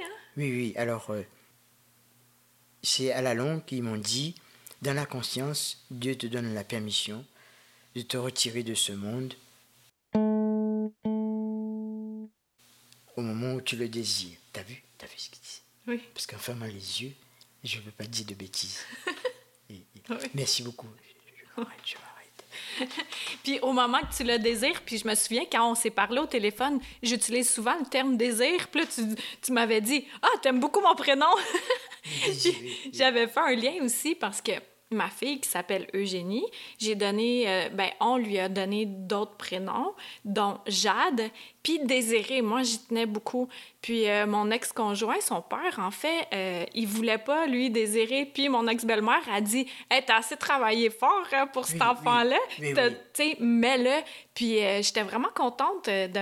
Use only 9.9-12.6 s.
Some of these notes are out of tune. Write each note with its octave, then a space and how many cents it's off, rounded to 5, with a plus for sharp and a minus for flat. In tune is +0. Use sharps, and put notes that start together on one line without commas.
A3 -35
A3 -20